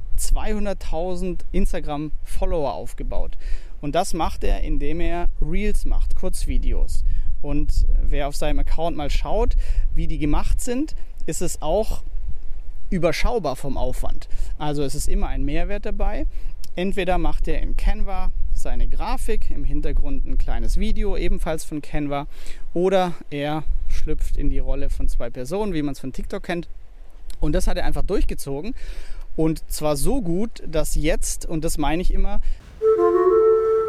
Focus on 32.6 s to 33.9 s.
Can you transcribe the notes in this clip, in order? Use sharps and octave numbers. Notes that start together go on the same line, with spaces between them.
A4
F4
F#4
A4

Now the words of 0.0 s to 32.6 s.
200.000 Instagram-Follower aufgebaut. Und das macht er, indem er Reels macht, Kurzvideos. Und wer auf seinem Account mal schaut, wie die gemacht sind, ist es auch überschaubar vom Aufwand. Also es ist immer ein Mehrwert dabei. Entweder macht er in Canva seine Grafik, im Hintergrund ein kleines Video, ebenfalls von Canva, oder er schlüpft in die Rolle von zwei Personen, wie man es von TikTok kennt. Und das hat er einfach durchgezogen. Und zwar so gut, dass jetzt, und das meine ich immer,